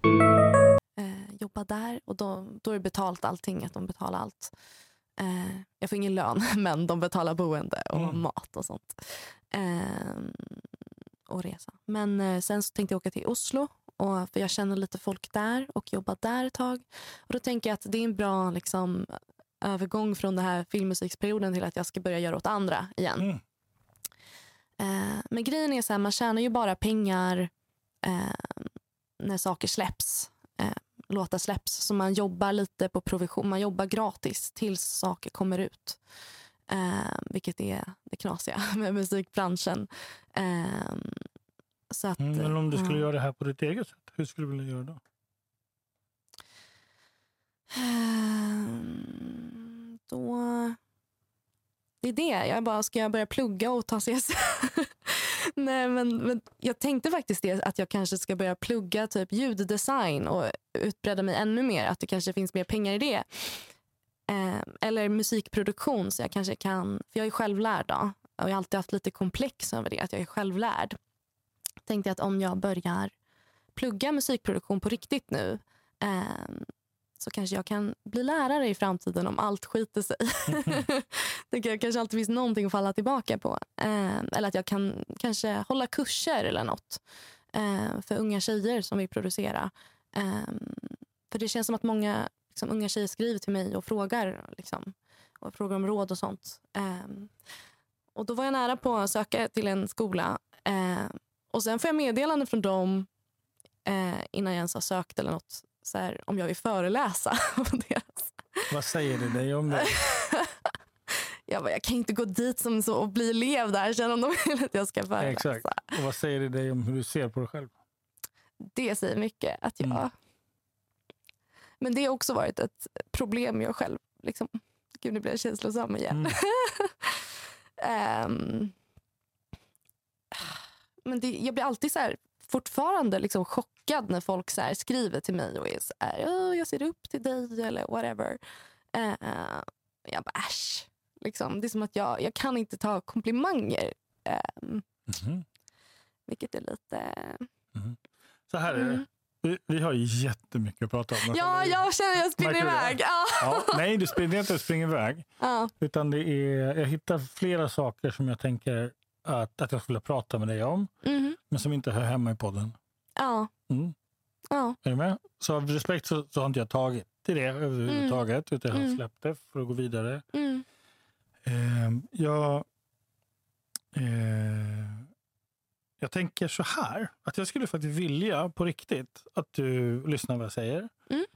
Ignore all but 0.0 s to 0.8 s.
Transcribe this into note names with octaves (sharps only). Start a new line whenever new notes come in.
G#2 E3 A3 C#6
E5
D#5
C#5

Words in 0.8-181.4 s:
eh, jobba där. Och då, då är det betalt allting, att de betalar allt. Eh, jag får ingen lön, men de betalar boende och Mm. mat och sånt. Eh, och resa. Men sen så tänkte jag åka till Oslo, och, för jag känner lite folk där och jobba där ett tag. Och då tänker jag att det är en bra liksom, övergång från den här filmmusiksperioden till att jag ska börja göra åt andra igen. Mm. Eh, men grejen är så här, man tjänar ju bara pengar eh, när saker släpps. Eh, låtar släpps. Så man jobbar lite på provision. Man jobbar gratis tills saker kommer ut. Eh, vilket är det knasiga med musikbranschen. Eh, så att, Mm, men om du skulle ja. göra det här på ditt eget sätt, hur skulle du vilja göra då? Ehm, Då... Det är det. Jag bara, ska jag börja plugga och ta CSN? Nej, men, men jag tänkte faktiskt det, att jag kanske ska börja plugga typ ljuddesign och utbreda mig ännu mer. Att det kanske finns mer pengar i det. Ehm, eller musikproduktion, så jag kanske kan... För jag är självlärd. Då, och jag har alltid haft lite komplex över det, att jag är självlärd. Tänkte att om jag börjar plugga musikproduktion på riktigt nu ehm, så kanske jag kan bli lärare i framtiden om allt skiter sig. det kan- kanske alltid finns någonting att falla tillbaka på. Eh, eller att jag kan kanske hålla kurser eller något eh, för unga tjejer som vill producera. Eh, för det känns som att många liksom, unga tjejer skriver till mig och frågar, liksom, och frågar om råd och sånt. Eh, och Då var jag nära på att söka till en skola. Och Sen får jag meddelande från dem eh, innan jag ens har sökt eller något så här, om jag vill föreläsa. Vad säger det dig om det? Jag, bara, jag kan inte gå dit som så och bli elev där sen om de vill att jag ska föreläsa. Exakt. Och vad säger det dig om hur du ser på dig själv? Det säger mycket. att jag... Mm. Men det har också varit ett problem jag själv. Liksom. Gud, nu blir jag känslosam igen. Mm. Ehm, men det, jag blir alltid så här, fortfarande liksom chockad när folk så här, skriver till mig och är så här, "Åh, jag ser upp till dig eller whatever. Eh, jag bara äsch. Liksom. Det är som att jag, jag kan inte ta komplimanger. Eh, Mhm. vilket är lite... Så här är det. Mm. Vi, vi har jättemycket att prata om. Ja, jag känner att jag springer iväg. Ja. Ja, nej, du springer inte springer iväg. Ja. Utan det är, jag hittar flera saker som jag tänker att, att jag skulle prata med dig om. Mhm. Men som inte hör hemma i podden. Ja. Mm. Ja. Är du med? Så av respekt så, så har inte jag tagit till det överhuvudtaget. Utan jag har Mm. släppt det för att gå vidare. Mm. Eh, jag, eh, jag tänker så här, att jag skulle faktiskt vilja på riktigt att du lyssnar vad jag säger. Mm.